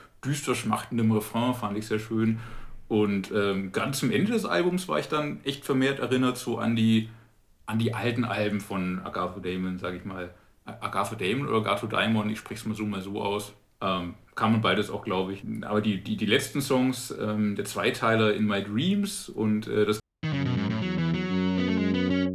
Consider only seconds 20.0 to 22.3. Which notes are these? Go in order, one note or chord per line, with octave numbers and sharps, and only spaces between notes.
D#3
F#2 C#3
B2
G#2
A2
E2 F#3
E3
F#3
F#2
B3
A3
G#3
B3
C#4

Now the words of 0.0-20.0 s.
düster schmachtenden Refrain fand ich sehr schön. Und ähm, ganz zum Ende des Albums war ich dann echt vermehrt erinnert so an die, an die alten Alben von Agatho Damon, sag ich mal. Agatho Damon oder Agatho Daimon, ich spreche es mal so mal so aus. Ähm, kann man beides auch, glaube ich. Aber die, die, die letzten Songs, ähm, der Zweiteiler In My Dreams und äh, das